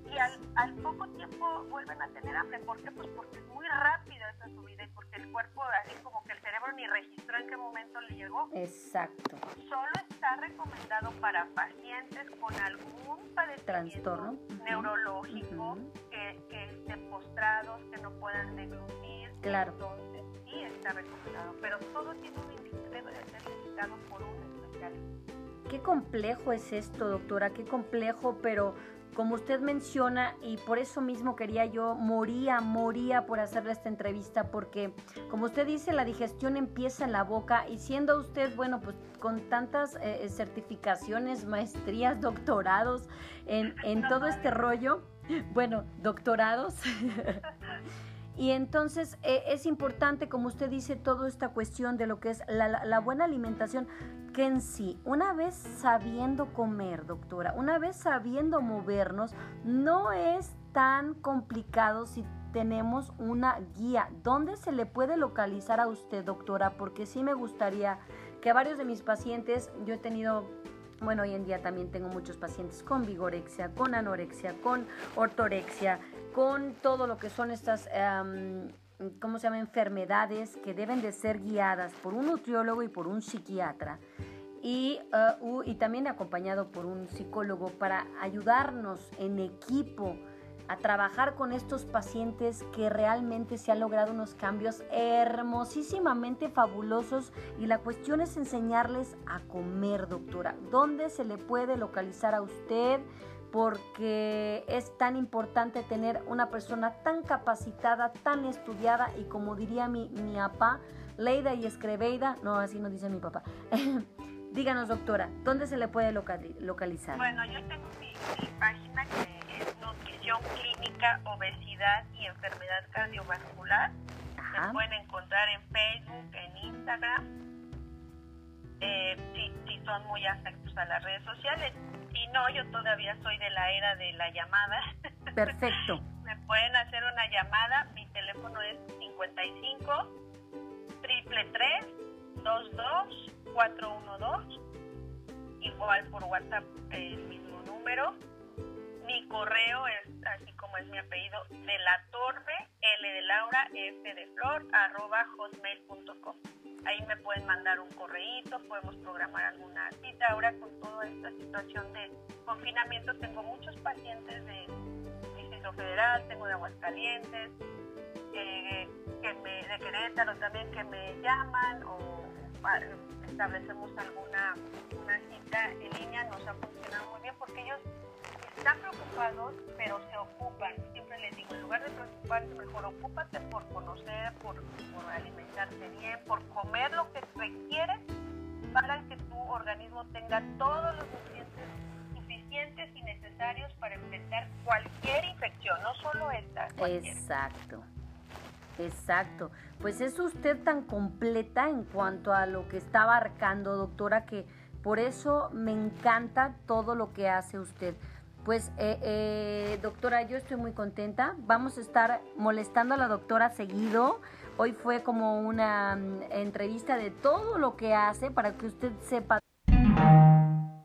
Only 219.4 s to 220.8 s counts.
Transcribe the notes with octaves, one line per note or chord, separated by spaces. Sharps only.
C#4
B3
G#3
C#3
D#3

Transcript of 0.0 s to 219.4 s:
Y al, al poco tiempo vuelven a tener hambre. ¿Por qué? Pues porque es muy rápida esa subida y porque el cuerpo, así como que el cerebro ni registró en qué momento le llegó. Exacto. Solo está recomendado para pacientes con algún padecimiento Trastorno. Neurológico, que, que estén postrados, que no puedan deglutir. Claro. Entonces sí está recomendado. Pero todo tiene un debe de ser indicado por un especialista. qué complejo es esto, doctora, qué complejo, pero como usted menciona, y por eso mismo quería yo, moría, moría por hacerle esta entrevista, porque como usted dice, la digestión empieza en la boca y siendo usted, bueno, pues con tantas eh, certificaciones, maestrías, doctorados en, en todo este rollo, bueno, doctorados. Y entonces eh, es importante, como usted dice, toda esta cuestión de lo que es la, buena alimentación, que en sí, una vez sabiendo comer, doctora, una vez sabiendo movernos, no es tan complicado si tenemos una guía. ¿Dónde se le puede localizar a usted, doctora? Porque sí me gustaría que varios de mis pacientes, yo he tenido bueno, hoy en día también tengo muchos pacientes con vigorexia, con anorexia, con ortorexia, con todo lo que son estas, ¿cómo se llama?, enfermedades que deben de ser guiadas por un nutriólogo y por un psiquiatra. Y, uh, y también acompañado por un psicólogo para ayudarnos en equipo a trabajar con estos pacientes que realmente se han logrado unos cambios hermosísimamente fabulosos y la cuestión es enseñarles a comer, doctora. ¿Dónde se le puede localizar a usted? porque es tan importante tener una persona tan capacitada, tan estudiada y como diría mi, mi papá, Leida y Escreveida, no, así no dice mi papá. Díganos, doctora, ¿dónde se le puede localizar? Bueno, yo tengo mi, página que Clínica, Obesidad y Enfermedad Cardiovascular. Se pueden encontrar en Facebook, en Instagram, eh, si, si son muy afectos a las redes sociales y no, yo todavía soy de la era de la llamada. Perfecto. Me pueden hacer una llamada. Mi teléfono es 55 triple 22 412. Igual por WhatsApp el mismo número. Mi correo es así como es mi apellido de la torre L de Laura F de Flor arroba hotmail.com. Ahí me pueden mandar un correíto, podemos programar alguna cita. Ahora con toda esta situación de confinamiento tengo muchos pacientes de Distrito Federal, tengo de Aguascalientes, eh, que me, de Querétaro también que me llaman o establecemos alguna una cita en línea, nos ha funcionado muy bien porque ellos están preocupados, pero se ocupan. Siempre les digo, en lugar de preocuparse, mejor ocúpate por conocer, por, por alimentarte bien, por comer lo que requieres para que tu organismo tenga todos los nutrientes suficientes y necesarios para enfrentar cualquier infección, no solo esta. Exacto. Exacto. Pues es usted tan completa en cuanto a lo que está abarcando, doctora, que por eso me encanta todo lo que hace usted. Pues, eh, eh, doctora, yo estoy muy contenta. Vamos a estar molestando a la doctora seguido. Hoy fue como una mm, entrevista de todo lo que hace para que usted sepa